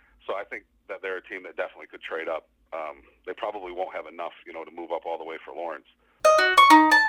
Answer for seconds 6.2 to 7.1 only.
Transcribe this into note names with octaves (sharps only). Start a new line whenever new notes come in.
D#5
F#4
C#6
D#4
A5